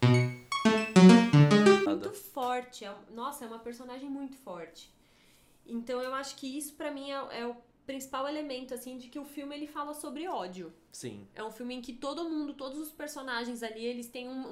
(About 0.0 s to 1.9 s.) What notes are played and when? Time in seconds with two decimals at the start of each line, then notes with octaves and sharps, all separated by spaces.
0.02 B2
0.14 C#7
0.52 C#6
0.65 A3
0.78 E7
0.96 F#3
1.09 A#3
1.33 D3
1.51 G#3
1.66 G4